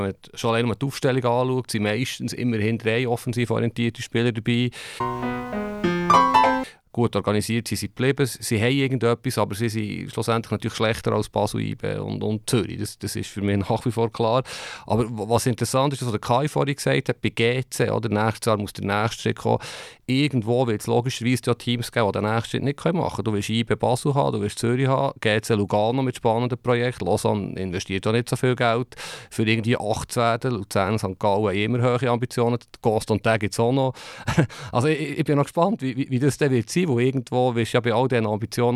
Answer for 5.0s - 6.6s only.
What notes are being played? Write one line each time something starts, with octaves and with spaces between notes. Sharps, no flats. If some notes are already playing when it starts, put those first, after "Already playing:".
Already playing: B2 A#5 C6
B3
G#3
F3
D6
C4 B5 C#6
A5 B5
C4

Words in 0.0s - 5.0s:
man schon allein mal die Aufstellung anschaut, sind meistens immerhin drei offensiv orientierte Spieler dabei